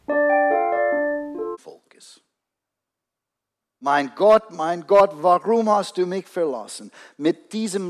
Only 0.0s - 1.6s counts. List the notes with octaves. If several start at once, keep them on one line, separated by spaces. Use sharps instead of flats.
D4 D5
G5
F4 A4 F5
D5
D4
F4 A4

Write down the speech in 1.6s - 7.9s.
Volkes. Mein Gott, mein Gott, warum hast du mich verlassen? Mit diesem